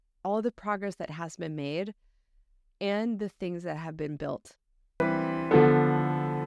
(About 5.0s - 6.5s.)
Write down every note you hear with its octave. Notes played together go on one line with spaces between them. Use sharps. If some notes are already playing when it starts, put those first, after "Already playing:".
Already playing: E3 G3 C4 B4
D3 F3 B3 A4